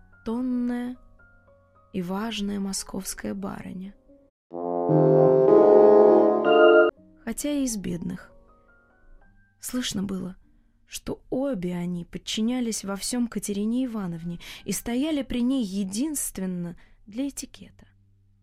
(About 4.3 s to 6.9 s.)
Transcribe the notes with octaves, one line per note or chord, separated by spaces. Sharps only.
F2
C3 D#3
D2 G#3 E4 F#4 G#4
D3 F4 D#5 F6